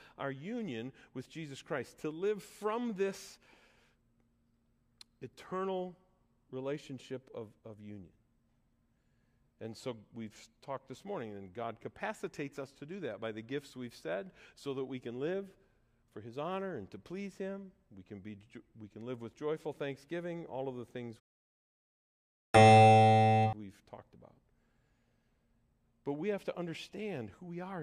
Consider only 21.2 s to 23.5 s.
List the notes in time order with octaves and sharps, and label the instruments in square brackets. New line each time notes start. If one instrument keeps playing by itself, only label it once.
[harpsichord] A2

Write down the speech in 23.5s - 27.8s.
we've talked about. But we have to understand who we are